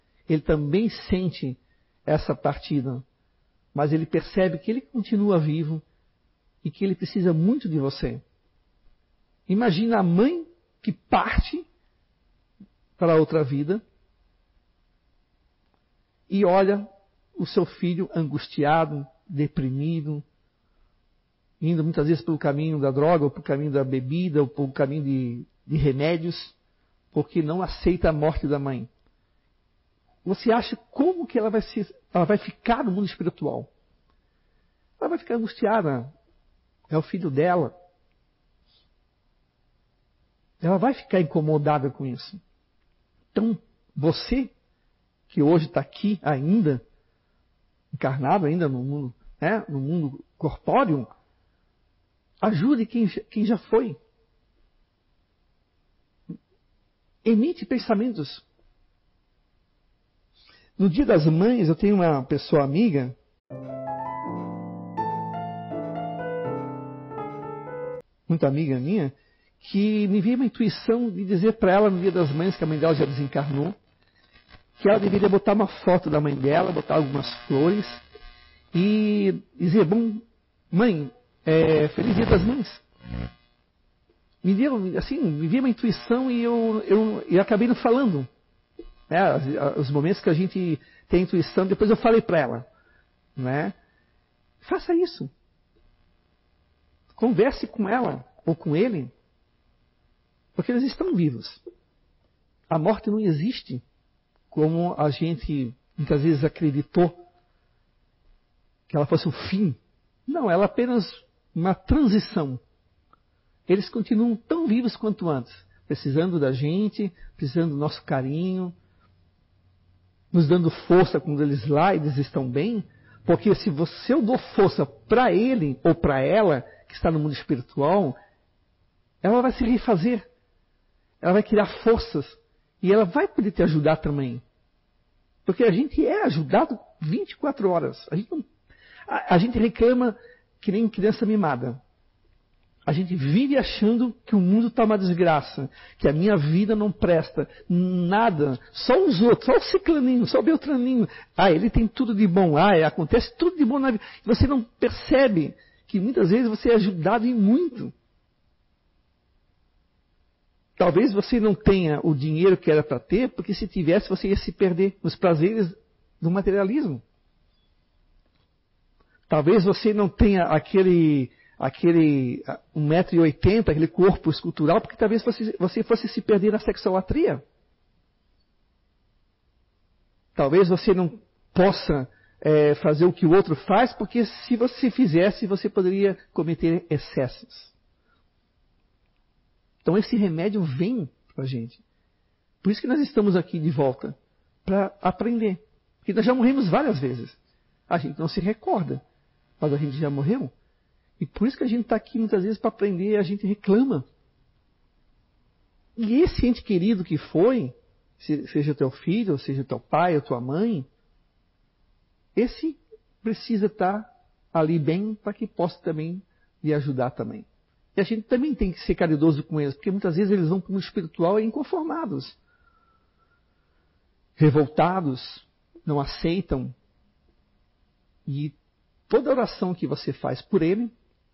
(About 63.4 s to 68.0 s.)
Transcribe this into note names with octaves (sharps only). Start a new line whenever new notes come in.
C3 G#3 C4 D5
E5
G#5
A5
B5
A2 F3 B3 D4
A2 E3 A3 A5
F5
E3 A3 D4 E5
F5
B4
C3 G#3 D4 A4
A4
D3 A3 D4 G#4
A4
B4
C5